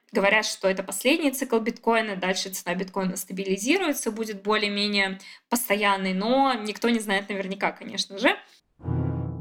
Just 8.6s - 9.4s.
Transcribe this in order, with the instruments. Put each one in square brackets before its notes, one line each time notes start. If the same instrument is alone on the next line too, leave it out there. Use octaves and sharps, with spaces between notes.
[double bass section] F2 B2 D#3 E3